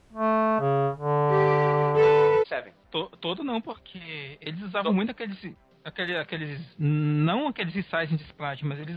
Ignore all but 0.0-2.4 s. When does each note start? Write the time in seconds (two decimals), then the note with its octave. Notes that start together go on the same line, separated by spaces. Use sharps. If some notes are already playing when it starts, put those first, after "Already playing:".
0.13 A3
0.60 C#3
0.95 D3
1.30 G4
1.96 A4 B4